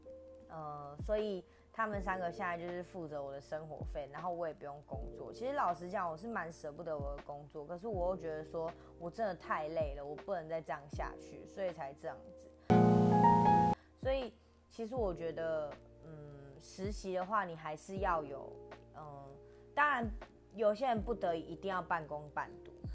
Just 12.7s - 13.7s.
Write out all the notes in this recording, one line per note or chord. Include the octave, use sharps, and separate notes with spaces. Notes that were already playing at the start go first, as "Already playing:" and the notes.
Already playing: A#2 F3 G#3 F#5
G#5
A#5
G#5